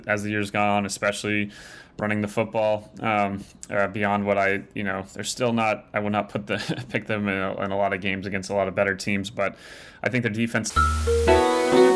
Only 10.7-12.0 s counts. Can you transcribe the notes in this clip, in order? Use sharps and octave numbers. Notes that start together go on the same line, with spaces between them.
D#2 E6 F6
A#4
B3 E4 F#4 C#5 E5 A5
F#3 C4 F#4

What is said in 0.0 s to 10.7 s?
as the years gone on, especially running the football um, uh, beyond what I, you know, they're still not. I will not put the pick them in a, in a, lot of games against a lot of better teams, but I think their defense